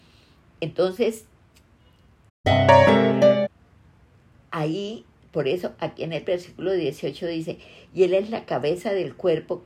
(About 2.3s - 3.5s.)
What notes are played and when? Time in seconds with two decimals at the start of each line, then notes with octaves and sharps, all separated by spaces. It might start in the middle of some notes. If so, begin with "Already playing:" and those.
2.46 G2 C3 D#5 E5 F#5
2.69 C#5 D5 A#5
2.87 C3 G#3 A4 A#4 E5
3.22 D5 F#5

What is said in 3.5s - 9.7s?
ahí por eso aquí en el versículo 18 dice, y Él es la cabeza del cuerpo